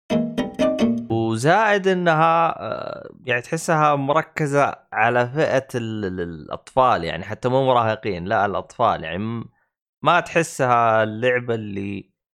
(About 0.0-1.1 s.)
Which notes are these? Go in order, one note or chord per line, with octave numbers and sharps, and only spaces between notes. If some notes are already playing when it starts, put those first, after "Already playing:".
E3 G#3 A#3 E4
B1 G3 B3 A#5
B1 C4 D4 D#4 D5 D6
A#2 A3 D4 F#4